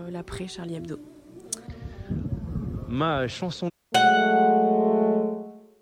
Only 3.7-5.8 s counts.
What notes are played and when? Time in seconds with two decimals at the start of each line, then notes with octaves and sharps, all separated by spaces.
3.94 F#3 G#3 A3 F#5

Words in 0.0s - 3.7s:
l'après Charlie Hebdo. Ma chanson